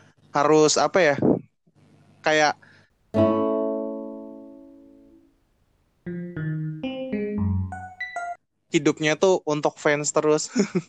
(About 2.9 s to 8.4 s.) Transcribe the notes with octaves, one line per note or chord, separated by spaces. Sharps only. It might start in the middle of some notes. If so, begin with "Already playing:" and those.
A3 C#4 E4
F3
D#3
C4
G#3
F#2
F#5
B6
F5